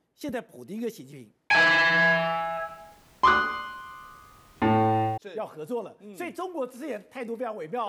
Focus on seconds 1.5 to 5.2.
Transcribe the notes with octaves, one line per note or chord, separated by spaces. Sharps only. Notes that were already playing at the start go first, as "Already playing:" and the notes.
E5 G#5
C6 D6 D#6 F#6
A2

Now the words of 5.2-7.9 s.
要合作了，嗯、所以中国之前态度非常微妙。